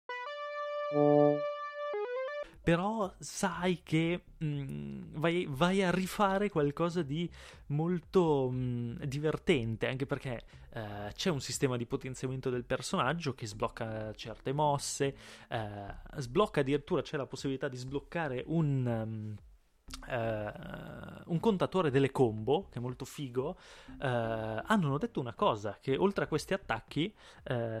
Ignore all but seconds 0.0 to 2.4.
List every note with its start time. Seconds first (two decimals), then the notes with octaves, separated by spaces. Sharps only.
0.09 B4
0.26 D5
0.94 D3
1.93 G#4
2.05 B4
2.16 C5
2.28 D5